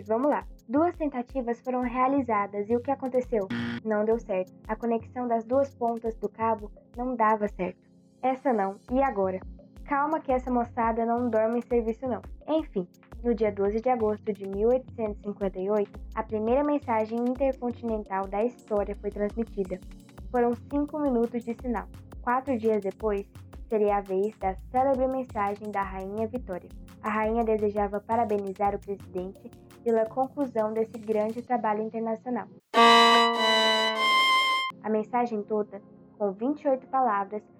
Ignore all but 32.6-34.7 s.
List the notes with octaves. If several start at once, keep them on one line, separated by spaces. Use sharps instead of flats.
A#3 B5
A3 B5
C6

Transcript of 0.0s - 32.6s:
Vamos lá. Duas tentativas foram realizadas e o que aconteceu? Não deu certo. A conexão das duas pontas do cabo não dava certo. Essa não. E agora? Calma que essa moçada não dorme em serviço não. Enfim, no dia 12 de agosto de 1858, a primeira mensagem intercontinental da história foi transmitida. Foram cinco minutos de sinal. Quatro dias depois, seria a vez da célebre mensagem da Rainha Vitória. A rainha desejava parabenizar o presidente pela conclusão desse grande trabalho internacional.